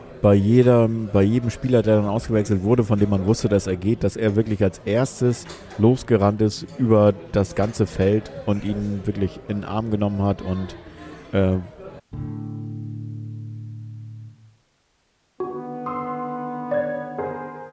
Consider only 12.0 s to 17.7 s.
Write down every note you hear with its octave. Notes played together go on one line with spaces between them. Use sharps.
A2 D3
D3 D#3 B3 F#4
C6 D#6 E6
C#5 D5 G#6
G#4 A#4 C5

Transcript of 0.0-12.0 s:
bei jedem, bei jedem Spieler, der dann ausgewechselt wurde, von dem man wusste, dass er geht, dass er wirklich als erstes losgerannt ist über das ganze Feld und ihn wirklich in den Arm genommen hat und äh,